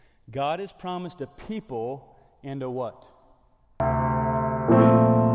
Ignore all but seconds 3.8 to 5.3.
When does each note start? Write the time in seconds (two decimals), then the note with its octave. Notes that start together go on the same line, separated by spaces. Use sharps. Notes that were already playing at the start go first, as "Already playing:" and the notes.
Already playing: D2 C3
4.68 A#2 F3 A3 C4